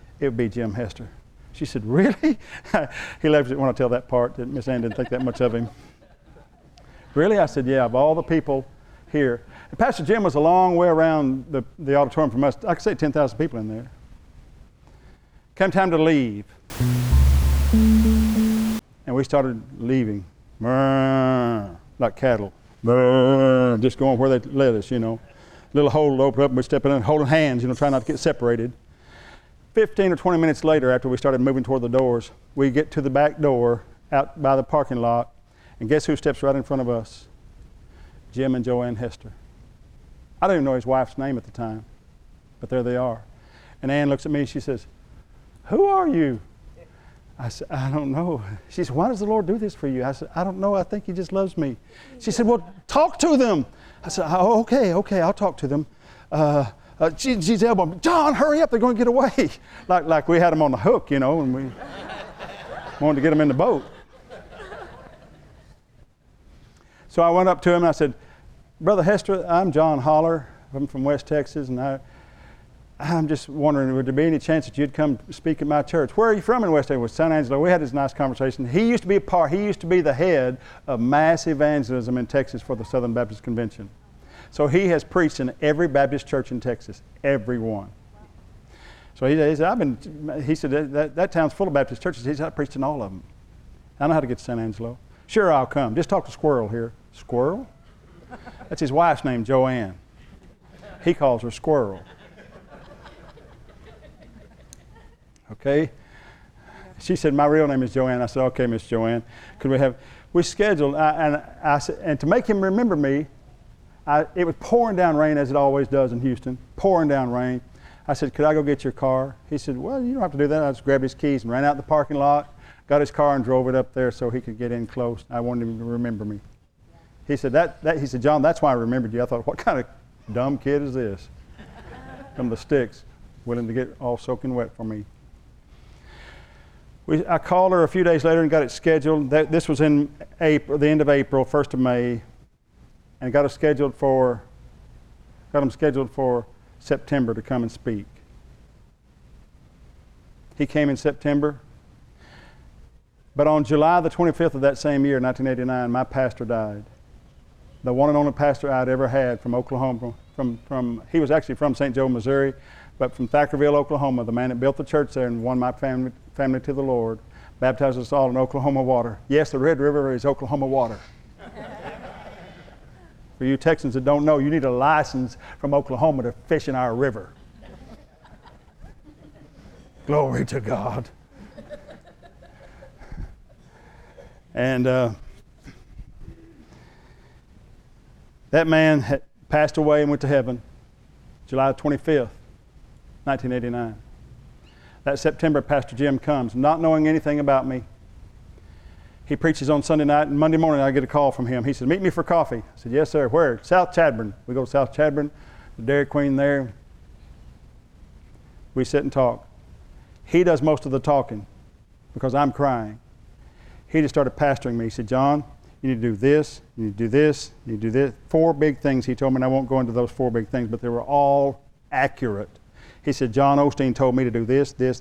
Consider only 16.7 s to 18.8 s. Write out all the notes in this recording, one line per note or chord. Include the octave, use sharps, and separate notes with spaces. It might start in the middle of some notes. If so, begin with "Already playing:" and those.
B2
C#2
C#2
A3
A3
A3